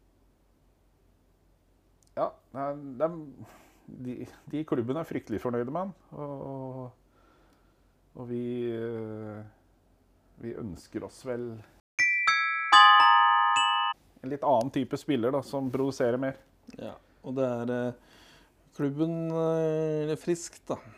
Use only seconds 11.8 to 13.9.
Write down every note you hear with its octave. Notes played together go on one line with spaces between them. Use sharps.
B6 D7
E6 G#6 C#7
G#5 C6 D#6 G#6 A6 F#7
A#5
E7 F#7